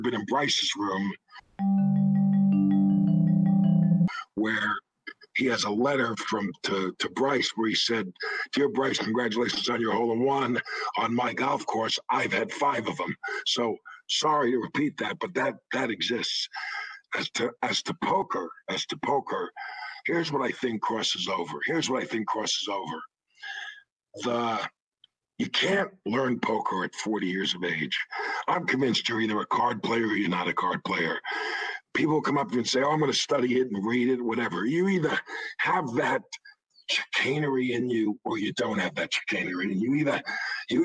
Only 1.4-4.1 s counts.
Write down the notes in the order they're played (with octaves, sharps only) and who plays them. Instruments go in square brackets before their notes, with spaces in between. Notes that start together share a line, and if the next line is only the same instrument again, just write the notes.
[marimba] G3
D3
G3
G3
G3
D4
G3
E3
E3
G3
G3
E3
F3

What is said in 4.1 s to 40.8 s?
where he has a letter from to, to Bryce where he said, Dear Bryce, congratulations on your hole in one on my golf course. I've had five of them. So sorry to repeat that, but that that exists. As to as to poker, as to poker, here's what I think crosses over. Here's what I think crosses over. The you can't learn poker at 40 years of age. I'm convinced you're either a card player or you're not a card player people come up and say, "Oh, I'm going to study it and read it, whatever." You either have that chicanery in you, or you don't have that chicanery. And you either you